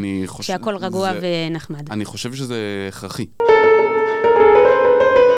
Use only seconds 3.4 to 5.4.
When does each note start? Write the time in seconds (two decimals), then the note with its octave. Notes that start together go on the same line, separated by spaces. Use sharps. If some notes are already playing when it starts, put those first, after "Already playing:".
Already playing: A#4
3.49 A4
3.64 A4
3.79 A4
4.24 A#4
4.36 G#4
4.40 A4
4.55 B4
4.65 C5
4.85 B4
5.00 C5
5.16 B4